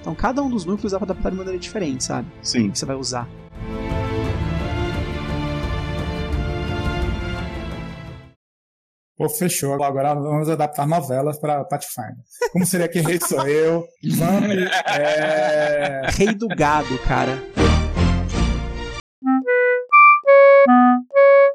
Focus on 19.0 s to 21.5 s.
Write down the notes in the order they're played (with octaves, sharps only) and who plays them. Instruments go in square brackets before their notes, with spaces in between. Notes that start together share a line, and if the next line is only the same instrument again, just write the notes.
[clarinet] C4
B4
D6
C#5
B3
C#5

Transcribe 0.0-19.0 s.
Então cada um dos núcleos dá pra adaptar de maneira diferente, sabe? Sim. Que você vai usar. Pô, fechou. Agora vamos adaptar novelas para Pathfinder. Como seria que rei sou eu? Vamos. É... Rei do gado, cara.